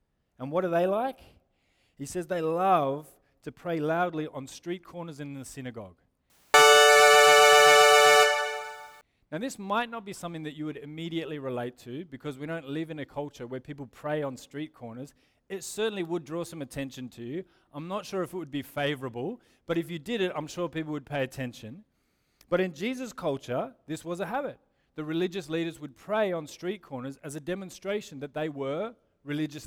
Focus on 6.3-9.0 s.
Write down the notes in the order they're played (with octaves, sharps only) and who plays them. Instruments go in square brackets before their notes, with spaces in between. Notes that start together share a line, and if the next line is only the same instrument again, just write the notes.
[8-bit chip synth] A4 D5 F#5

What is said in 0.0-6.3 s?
And what are they like? He says they love to pray loudly on street corners and in the synagogue.